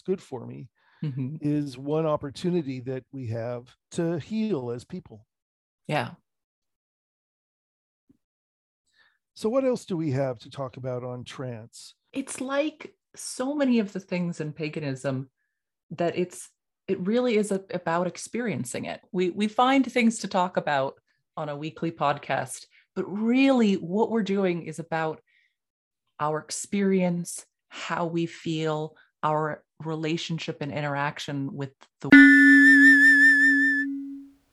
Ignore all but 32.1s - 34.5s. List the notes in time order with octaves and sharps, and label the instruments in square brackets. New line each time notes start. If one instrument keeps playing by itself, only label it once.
[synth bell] C#4 [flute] A6